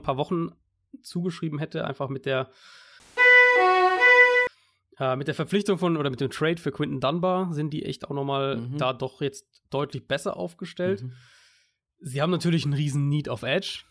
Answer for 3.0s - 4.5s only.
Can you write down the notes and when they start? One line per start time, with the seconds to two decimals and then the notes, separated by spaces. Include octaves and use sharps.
3.17 B4
3.58 F#4
3.98 B4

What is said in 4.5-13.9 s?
Äh, mit der Verpflichtung von oder mit dem Trade für Quinton Dunbar sind die echt auch noch mal Mhm. da doch jetzt deutlich besser aufgestellt. Mhm. Sie haben natürlich einen riesen Need auf Edge.